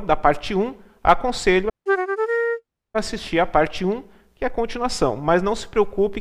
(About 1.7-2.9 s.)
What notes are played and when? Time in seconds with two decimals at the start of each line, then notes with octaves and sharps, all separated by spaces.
1.87 G4
1.97 F#4
2.07 G4
2.17 A4
2.27 A#4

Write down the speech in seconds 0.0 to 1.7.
da parte 1, aconselho